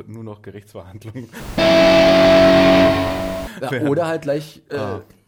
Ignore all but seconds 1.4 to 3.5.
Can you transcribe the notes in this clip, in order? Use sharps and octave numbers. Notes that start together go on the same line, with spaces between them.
F#2 E4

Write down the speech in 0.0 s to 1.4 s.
wird nur noch Gerichtsverhandlungen.